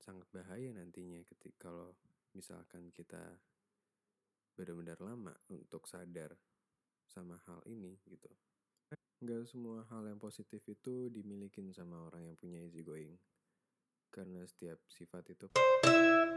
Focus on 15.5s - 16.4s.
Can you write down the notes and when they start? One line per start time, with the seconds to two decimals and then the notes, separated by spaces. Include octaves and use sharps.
15.56 C5
15.83 E4 E5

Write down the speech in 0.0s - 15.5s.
sangat bahaya nantinya ketika kalau misalkan kita benar-benar lama untuk sadar sama hal ini gitu. Gak semua hal yang positif itu dimiliki sama orang yang punya easy going. Karena setiap sifat itu